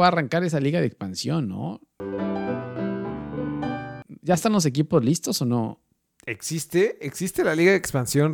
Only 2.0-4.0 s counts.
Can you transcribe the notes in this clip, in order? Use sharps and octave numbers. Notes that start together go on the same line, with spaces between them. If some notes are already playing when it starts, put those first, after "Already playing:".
Already playing: G2 G4 B4
B4
G3 E4 A4 D5
G5
B2 B4 E5
G3 E4
D2
D3 B3
B2 D5 G5